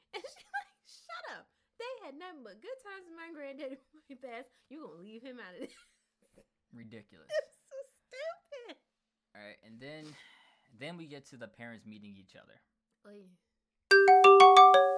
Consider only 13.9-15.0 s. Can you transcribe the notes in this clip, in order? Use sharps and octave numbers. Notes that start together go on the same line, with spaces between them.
G4 G6
F#5
G4 D6
F#5 C#6
F#5 D6
C#5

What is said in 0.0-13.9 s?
And she like, shut up. They had nothing but good times with my granddaddy when he passed. You gonna leave him out of this? Ridiculous. It's so stupid. All right, and then, then we get to the parents meeting each other, Like,